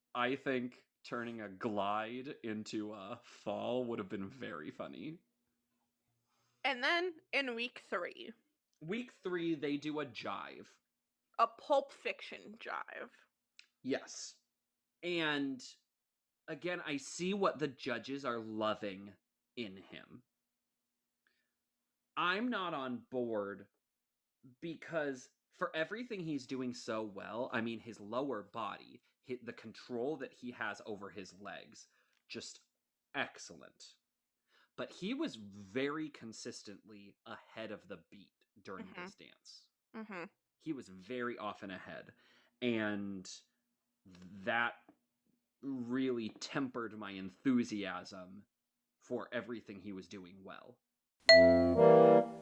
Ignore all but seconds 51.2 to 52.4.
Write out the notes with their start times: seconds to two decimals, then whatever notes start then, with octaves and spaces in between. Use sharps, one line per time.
51.29 F2 E5
51.74 E3 G3 A#3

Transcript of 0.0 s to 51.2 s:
I think turning a glide into a fall would have been very funny. And then in week three, week three, they do a jive. A pulp fiction jive. Yes. And again, I see what the judges are loving in him. I'm not on board because for everything he's doing so well, I mean, his lower body, his, the control that he has over his legs, just excellent. But he was very consistently ahead of the beat during mm-hmm. this dance. Mm-hmm. He was very often ahead. And that really tempered my enthusiasm for everything he was doing well